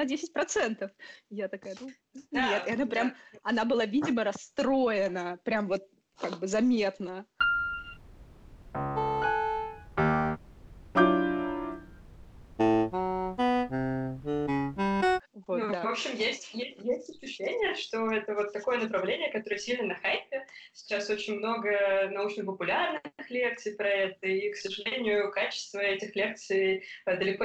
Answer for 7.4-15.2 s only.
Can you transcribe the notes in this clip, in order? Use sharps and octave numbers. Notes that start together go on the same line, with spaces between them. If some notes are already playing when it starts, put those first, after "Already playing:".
F6
C#2
A4
G#5 F#6
D#2 G4
F#3 D4 E4 F4 D6 G6
A2
F#3
B3
C3
D3
C#3
G3
F#4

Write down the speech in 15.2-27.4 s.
Вот, ну, да. В общем, есть, есть, есть ощущение, что это вот такое направление, которое сильно на хайпе. Сейчас очень много научно-популярных лекций про это, и, к сожалению, качество этих лекций э, далеко